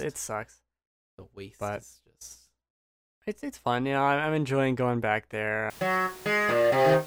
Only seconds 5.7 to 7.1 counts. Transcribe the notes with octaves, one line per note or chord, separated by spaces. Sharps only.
F#3
G#3
A#2
C3
D#3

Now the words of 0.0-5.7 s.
it sucks. the waste but- is It's it's fun. You know, I'm, I'm enjoying going back there.